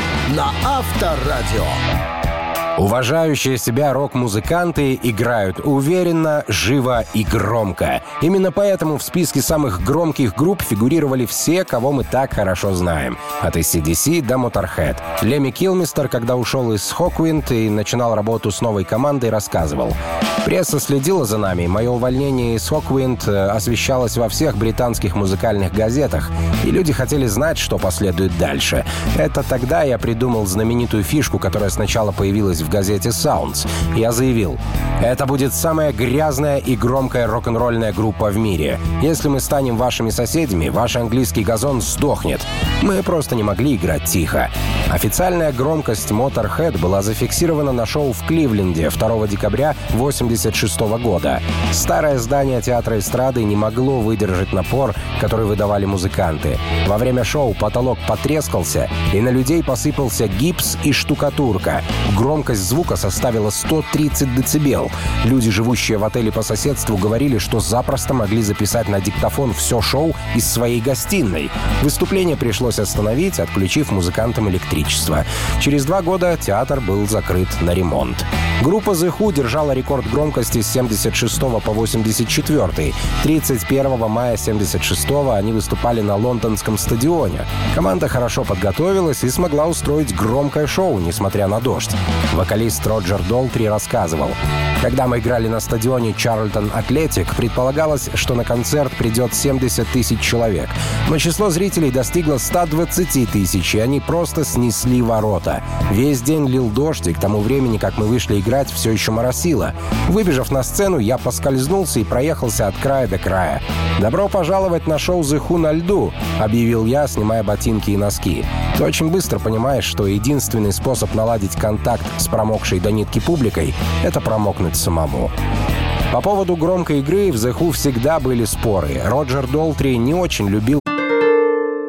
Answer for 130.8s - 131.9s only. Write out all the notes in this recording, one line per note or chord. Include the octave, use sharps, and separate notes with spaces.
D4
C5
A#4
A4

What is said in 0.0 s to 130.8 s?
на Авторадио. Уважающие себя рок-музыканты играют уверенно, живо и громко. Именно поэтому в списке самых громких групп фигурировали все, кого мы так хорошо знаем. От ACDC до Motorhead. Леми Килмистер, когда ушел из Хоквинд и начинал работу с новой командой, рассказывал. Пресса следила за нами. Мое увольнение из Хоквинд э, освещалось во всех британских музыкальных газетах, и люди хотели знать, что последует дальше. Это тогда я придумал знаменитую фишку, которая сначала появилась в газете Sounds. Я заявил, это будет самая грязная и громкая рок-н-ролльная группа в мире. Если мы станем вашими соседями, ваш английский газон сдохнет. Мы просто не могли играть тихо. Официальная громкость Motorhead была зафиксирована на шоу в Кливленде 2 декабря 1986 года. Старое здание театра эстрады не могло выдержать напор, который выдавали музыканты. Во время шоу потолок потрескался, и на людей посыпался гипс и штукатурка. Громкость звука составила 130 дБ. Люди, живущие в отеле по соседству, говорили, что запросто могли записать на диктофон все шоу из своей гостиной. Выступление пришлось остановить, отключив музыкантам электричество. Через два года театр был закрыт на ремонт. Группа The Who держала рекорд громкости с 76 по 84. 31 мая 76 они выступали на лондонском стадионе. Команда хорошо подготовилась и смогла устроить громкое шоу, несмотря на дождь. Вокалист Роджер Долтри рассказывал. Когда мы играли на стадионе Чарльтон Атлетик, предполагалось, что на концерт придет 70 тысяч человек. Но число зрителей достигло 120 тысяч, и они просто снесли ворота. Весь день лил дождь, и к тому времени, как мы вышли играть, все еще моросило. Выбежав на сцену, я поскользнулся и проехался от края до края. «Добро пожаловать на шоу «The Who» на льду»,— объявил я, снимая ботинки и носки. Ты очень быстро понимаешь, что единственный способ наладить контакт с промокшей до нитки публикой— это промокнуть самому. По поводу громкой игры в The Who всегда были споры. Роджер Долтри не очень любил,